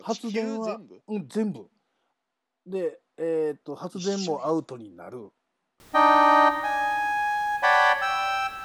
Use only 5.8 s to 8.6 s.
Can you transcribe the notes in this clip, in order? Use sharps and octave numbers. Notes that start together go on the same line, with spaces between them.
D4 D#4 D#5 G5
G#5
C#5 D5 F#5 G5 A5 B5
G5 E6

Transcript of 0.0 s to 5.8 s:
発電はうん、全部。で、えーっと、発電もアウトになる。